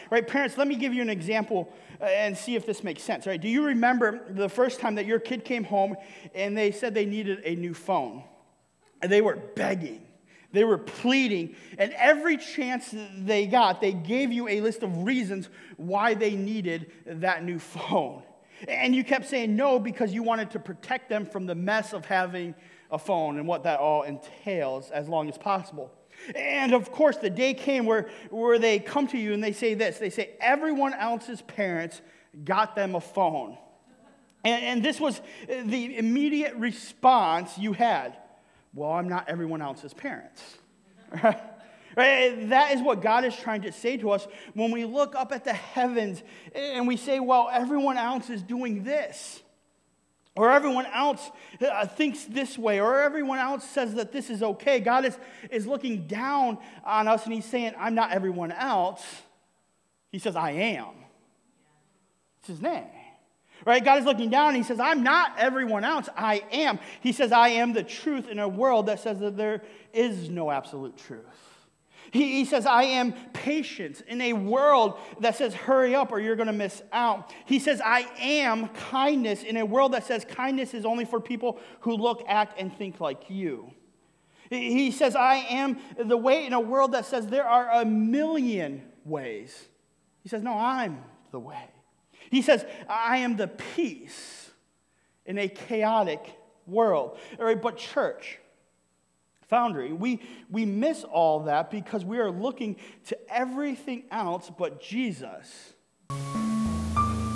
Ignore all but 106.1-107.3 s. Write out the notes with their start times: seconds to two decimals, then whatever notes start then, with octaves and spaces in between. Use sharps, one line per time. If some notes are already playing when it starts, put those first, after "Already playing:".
Already playing: C#3 C#6
106.35 A3
106.65 E2
106.96 A2 D6